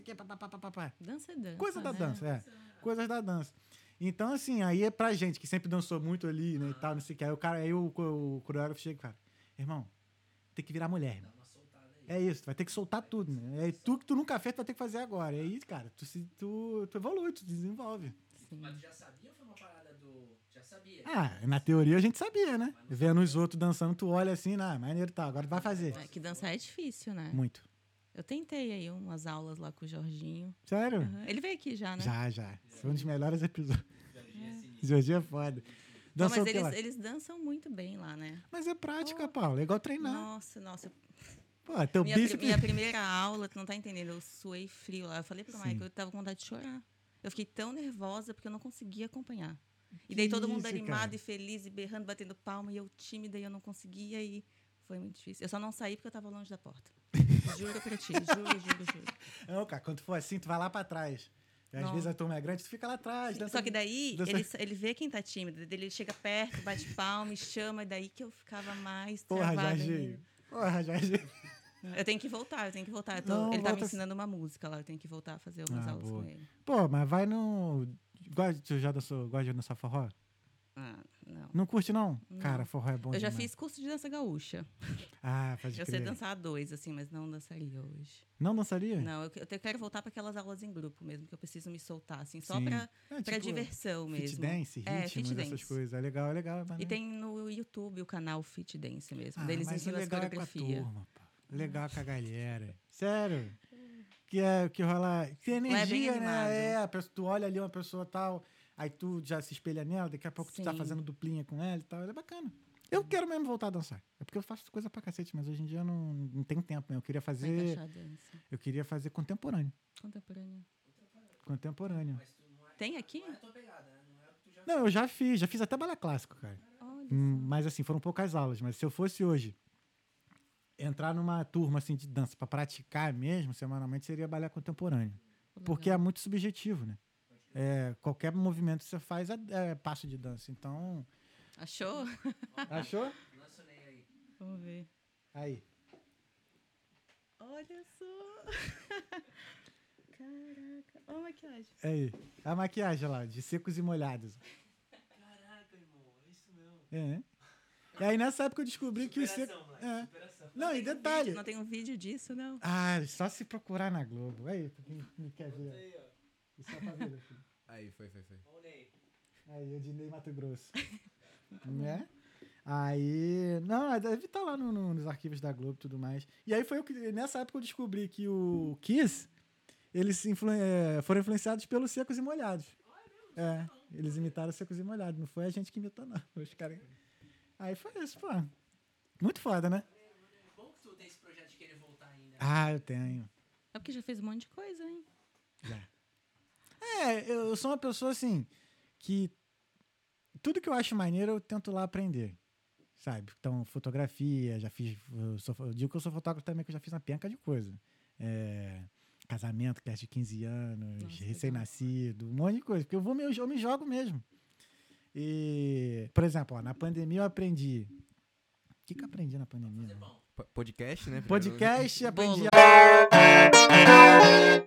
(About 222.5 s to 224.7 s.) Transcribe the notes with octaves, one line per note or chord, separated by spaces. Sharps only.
G#3 A3 D5
D3 F3 A3
A#3 A#4
D3 F3
F3 B3 D4
F3 G#4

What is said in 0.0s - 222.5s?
que, papapá. Dança é dança. Coisa da né? dança, é. Coisas da dança. Então, assim, aí é pra gente que sempre dançou muito ali, né, e tal, não sei o que. Aí o cara, aí o, o coreógrafo chega e fala, irmão, tem que virar mulher, irmão. Dá uma soltada aí. É isso, tu vai ter que soltar tudo, né? É tu que tu nunca fez, tu vai ter que fazer agora. E aí, cara, tu, se, tu, tu evolui, tu desenvolve. Sim. Mas tu já sabia ou foi uma parada do. Já sabia? Ah, na teoria a gente sabia, né? Vendo os outros dançando, tu olha assim, ah, maneiro, tá, agora vai fazer. É que dançar é difícil, né? Muito. Eu tentei aí umas aulas lá com o Jorginho. Sério? Aham. Ele veio aqui já, né? Já, já. Foi um dos melhores episódios. Jorginho é. Jorginho é foda. Não, Dançou mas o que lá? eles, eles dançam muito bem lá, né? Mas é prática, Paulo. É igual treinar. Nossa, nossa. Pô, teu Minha, pri- bíceps... minha primeira aula, tu não tá entendendo, eu suei frio lá. Eu falei pro Sim. Mike, eu tava com vontade de chorar. Eu fiquei tão nervosa porque eu não conseguia acompanhar. E daí todo mundo isso, animado cara? e feliz e berrando, batendo palma, e eu tímida e eu não conseguia e foi muito difícil. Eu só não saí porque eu tava longe da porta. Juro pra ti, juro, juro, juro. Não, cara, quando for assim, tu vai lá pra trás. E às Não. vezes a turma é grande, tu fica lá atrás. dança- Só que daí dança- ele, ele vê quem tá tímido, ele chega perto, bate palma, chama, e daí que eu ficava mais Porra, travada Jorginho. Porra, Jorginho. Eu tenho que voltar, eu tenho que voltar. Tô- Não, ele tá me volta- ensinando uma música lá, eu tenho que voltar a fazer algumas Ah, aulas boa. com ele. Pô, mas vai no. Gosta, tu já dançou, gosta de dançar forró? Ah, não. Não curte, não? Não. Cara, forró é bom eu já demais. fiz curso de dança gaúcha. Ah, pode Eu crer. sei dançar dois, assim, mas não dançaria hoje. Não dançaria? Não, eu, eu quero voltar para aquelas aulas em grupo mesmo, que eu preciso me soltar, assim, só para É, tipo, diversão Fit mesmo. dance, ritmo, é, fit essas dance. coisas. É legal, é legal. é E maneiro. tem no YouTube o canal Fit Dance mesmo. Ah, deles ensinam as legal é com a coreografias. turma, pô. Legal com a galera. Sério. Que, é, que rola. Que é bem energia, né? É, a pessoa, tu olha ali uma pessoa tal, aí tu já se espelha nela, daqui a pouco tu tá Sim. fazendo duplinha com ela e tal. É bacana. Eu quero mesmo voltar a dançar. É porque eu faço coisa pra cacete, mas hoje em dia eu não, não tenho tempo, né? Eu queria fazer. Eu queria fazer contemporâneo. Contemporânea. Contemporâneo. Não é, Tem aqui? não é né? Não é o que tu já Não, eu já fiz, já fiz até balé clássico, cara. Olha. Hum, Mas assim, foram poucas aulas. Mas se eu fosse hoje entrar numa turma assim de dança pra praticar mesmo, semanalmente, seria balé contemporâneo. Porque é muito subjetivo, né? É, qualquer movimento que você faz é, é passo de dança. Então. Achou? Achou? Lança aí. Vamos ver. Aí. Olha só. Caraca. Olha a maquiagem. Aí. A maquiagem lá, de secos e molhados. Caraca, irmão, é isso mesmo. É. né? E aí nessa época eu descobri que o seco. É. superação. Não, e detalhe. vídeo- não tem um vídeo disso, não? Ah, só se procurar na Globo. Aí, pra quem me quer ver. Aí, ó. Isso é pra ver, filho. Aí, foi, foi, foi. Ó o Ney. Aí, eu de Ney Mato Grosso. né? Aí. Não, deve estar lá no- no- nos arquivos da Globo e tudo mais. E aí foi o que. Nessa época eu descobri que o Kiss, eles influ- eh, foram influenciados pelos secos e molhados. É, eles imitaram secos e molhados. Não foi a gente que imitou, não. Foi Os caras. Aí foi isso, pô. Muito foda, né? Bom que tu tem esse projeto de querer voltar ainda. Ah, eu tenho. É porque já fez um monte de coisa, hein? Já. É, eu sou uma pessoa assim que tudo que eu acho maneiro eu tento lá aprender. Sabe? Então, fotografia, já fiz. Eu, sou, eu digo que eu sou fotógrafo também, que eu já fiz uma penca de coisa. É, casamento, que é de 15 anos, recém-nascido, um monte de coisa. Porque eu vou me, eu me jogo mesmo. E, por exemplo, ó, na pandemia eu aprendi. O que, que eu aprendi na pandemia? P- Podcast, né? Podcast, aprendi Bolo.